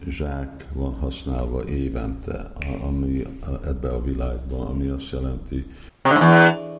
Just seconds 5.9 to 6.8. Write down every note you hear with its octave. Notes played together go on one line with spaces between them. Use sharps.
C3
D3
G#2
E2